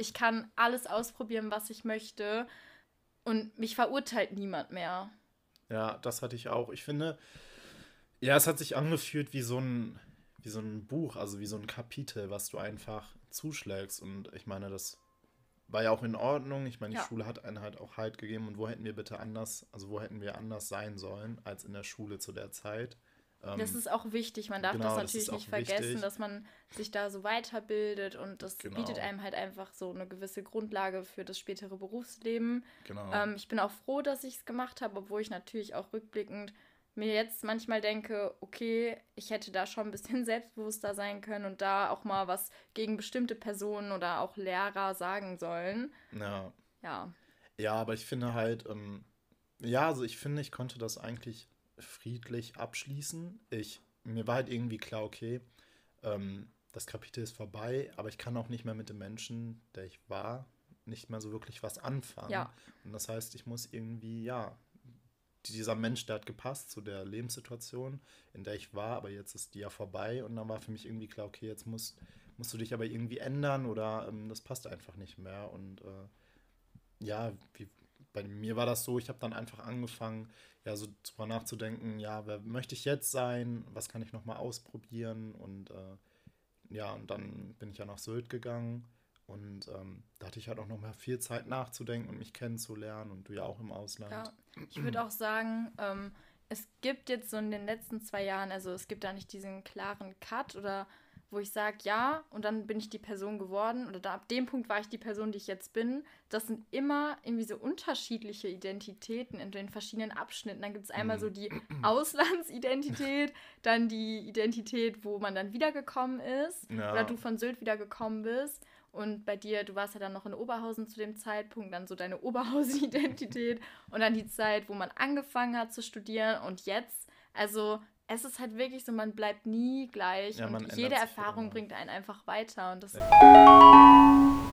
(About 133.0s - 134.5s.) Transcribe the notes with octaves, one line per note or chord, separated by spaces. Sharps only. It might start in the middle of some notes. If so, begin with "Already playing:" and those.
Already playing: E5
G#5
C#4 G#4 F#5
E5
C#6
B5
C#4 A5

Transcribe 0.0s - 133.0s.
Ich kann alles ausprobieren, was ich möchte. Und mich verurteilt niemand mehr. Ja, das hatte ich auch. Ich finde, ja, es hat sich angefühlt wie so ein, wie so ein Buch, also wie so ein Kapitel, was du einfach zuschlägst. Und ich meine, das war ja auch in Ordnung. Ich meine, die ja. Schule hat einen halt auch Halt gegeben. Und wo hätten wir bitte anders, also wo hätten wir anders sein sollen als in der Schule zu der Zeit? das ähm, ist auch wichtig. Man darf genau, das natürlich das nicht vergessen, wichtig. dass man sich da so weiterbildet und das genau. bietet einem halt einfach so eine gewisse Grundlage für das spätere Berufsleben. Genau. Ähm, ich bin auch froh, dass ich es gemacht habe, obwohl ich natürlich auch rückblickend mir jetzt manchmal denke, okay, ich hätte da schon ein bisschen selbstbewusster sein können und da auch mal was gegen bestimmte Personen oder auch Lehrer sagen sollen. Ja. Ja. Ja, aber ich finde halt, ähm, ja, also ich finde, ich konnte das eigentlich friedlich abschließen. Ich, mir war halt irgendwie klar, okay, ähm, das Kapitel ist vorbei, aber ich kann auch nicht mehr mit dem Menschen, der ich war, nicht mehr so wirklich was anfangen. Ja. Und das heißt, ich muss irgendwie, ja, dieser Mensch, der hat gepasst zu der Lebenssituation, in der ich war, aber jetzt ist die ja vorbei. Und dann war für mich irgendwie klar, okay, jetzt musst, musst du dich aber irgendwie ändern oder ähm, das passt einfach nicht mehr. Und äh, ja, wie, bei mir war das so, ich habe dann einfach angefangen, ja, so drüber nachzudenken, ja, wer möchte ich jetzt sein, was kann ich nochmal ausprobieren? Und äh, ja, und dann bin ich ja nach Sylt gegangen. Und ähm, da hatte ich halt auch noch mal viel Zeit nachzudenken und mich kennenzulernen. Und du ja auch im Ausland. Ja, ich würde auch sagen, ähm, es gibt jetzt so in den letzten zwei Jahren, also es gibt da nicht diesen klaren Cut oder wo ich sage, ja, und dann bin ich die Person geworden oder da, ab dem Punkt war ich die Person, die ich jetzt bin. Das sind immer irgendwie so unterschiedliche Identitäten in den verschiedenen Abschnitten. Dann gibt es einmal so mhm. die Auslandsidentität, dann die Identität, wo man dann wiedergekommen ist ja. oder du von Sylt wiedergekommen bist. Und bei dir, du warst ja dann noch in Oberhausen zu dem Zeitpunkt, dann so deine Oberhausen-Identität und dann die Zeit, wo man angefangen hat zu studieren und jetzt. Also es ist halt wirklich so, man bleibt nie gleich ja, und jede Erfahrung immer. bringt einen einfach weiter und das ja.